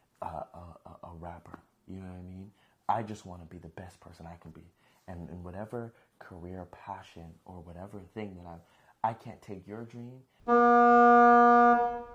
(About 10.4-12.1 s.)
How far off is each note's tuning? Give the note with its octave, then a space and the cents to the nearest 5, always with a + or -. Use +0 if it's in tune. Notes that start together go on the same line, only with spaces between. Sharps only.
A#3 +45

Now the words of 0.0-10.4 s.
a, a, a- rapper. You know what I mean? I just want to be the best person I can be, and in whatever career, passion, or whatever thing that I, I can't take your dream